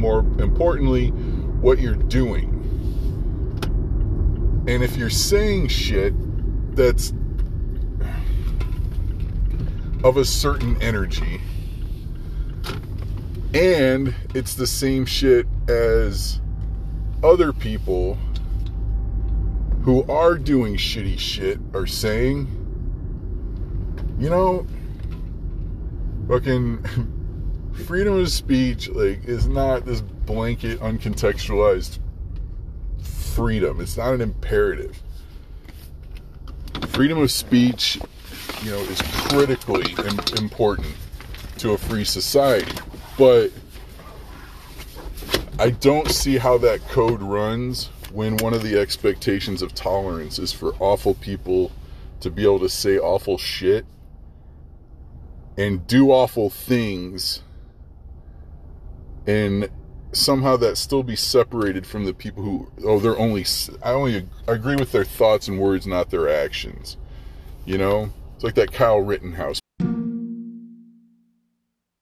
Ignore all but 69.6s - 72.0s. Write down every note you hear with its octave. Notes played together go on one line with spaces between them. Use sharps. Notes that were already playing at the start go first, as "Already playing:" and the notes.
F3 A3 A#3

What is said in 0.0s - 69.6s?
more importantly, what you're doing. And if you're saying shit that's of a certain energy, and it's the same shit as other people who are doing shitty shit are saying, you know, fucking freedom of speech like is not this blanket uncontextualized freedom. It's not an imperative. Freedom of speech you know is critically important to a free society but i don't see how that code runs when one of the expectations of tolerance is for awful people to be able to say awful shit and do awful things and somehow that still be separated from the people who oh they're only i only agree with their thoughts and words not their actions you know? It's like that kyle rittenhouse